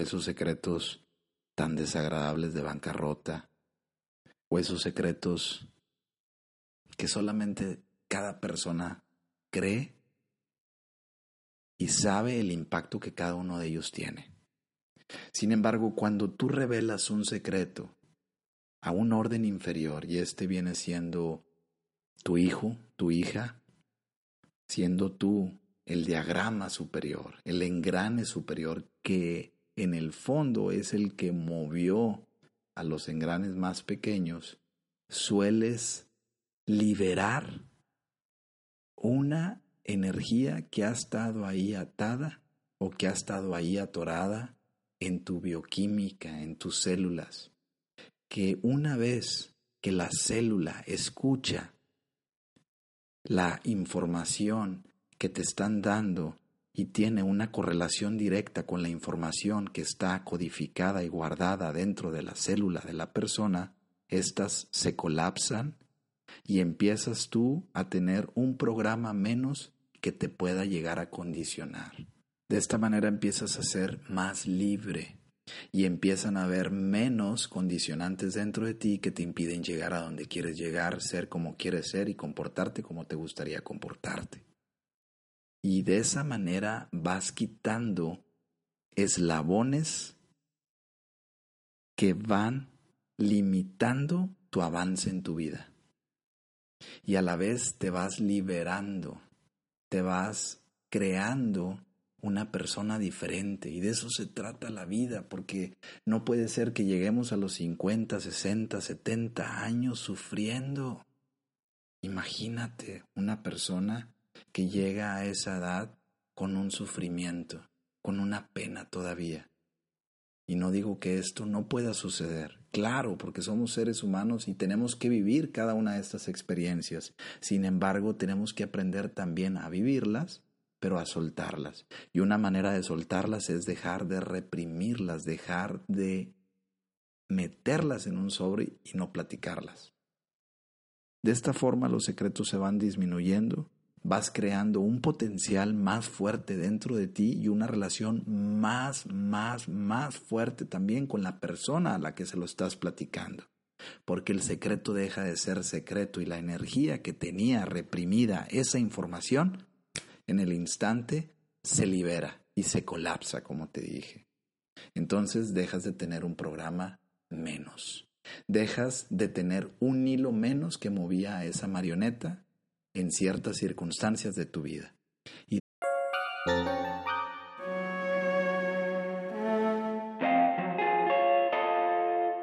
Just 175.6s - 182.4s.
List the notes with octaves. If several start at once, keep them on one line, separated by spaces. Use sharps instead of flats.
C#5 F5
F#5 D6 D#6 F6 F#6
F2 C4 A4 A#5 A6 A#6
C#4 G5 C#6
A5
A#5 D6 D#6 F#6 G6
F#3 C#5
A3
F2 C4 D#5 F5 G5
F3 F#3
F4 G#4
F4 C#5
F4 A4 D#5